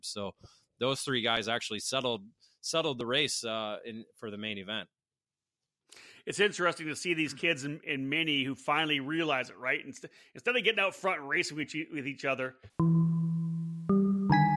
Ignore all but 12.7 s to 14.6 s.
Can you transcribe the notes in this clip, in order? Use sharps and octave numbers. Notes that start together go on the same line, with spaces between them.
E3
G3
D3 D#3 G#5 B6